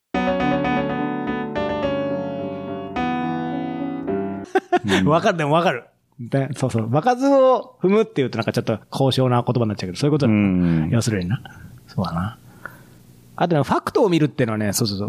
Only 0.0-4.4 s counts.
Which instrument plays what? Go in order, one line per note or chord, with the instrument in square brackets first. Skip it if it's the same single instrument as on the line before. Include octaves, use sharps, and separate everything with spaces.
[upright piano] F#3 [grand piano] B3
[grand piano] C#4
[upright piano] D3 [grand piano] B3
[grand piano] C#4
B3
[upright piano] A3
[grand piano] C#4
B3
[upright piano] D3
[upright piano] A3 [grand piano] B3
[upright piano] G2 [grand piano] D4
[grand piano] D4
[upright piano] D3 [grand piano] C#4
[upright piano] F#3
G2
G2
[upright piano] E3 [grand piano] B3
[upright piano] E3
C#4
C#4
[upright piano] G2 [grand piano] G3